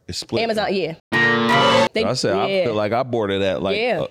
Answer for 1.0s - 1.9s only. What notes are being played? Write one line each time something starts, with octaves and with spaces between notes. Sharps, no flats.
A#2 D3 A#5
E2 C#3 G3 C5 C#5 A5 B5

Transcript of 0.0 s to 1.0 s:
It's split. Amazon, yeah.